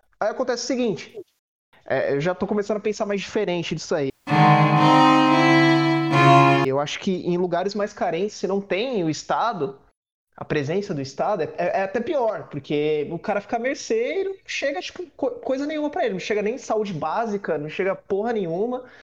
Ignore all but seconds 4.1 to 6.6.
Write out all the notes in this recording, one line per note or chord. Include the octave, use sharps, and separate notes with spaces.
D3 D#3 G#3
C4 D#4
D3 E4
C#3 F4